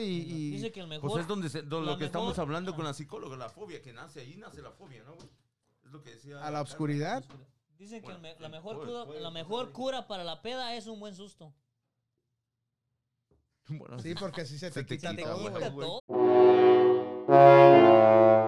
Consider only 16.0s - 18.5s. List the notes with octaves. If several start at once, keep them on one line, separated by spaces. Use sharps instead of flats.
G#2 B2 F#4
C#3 F4
A2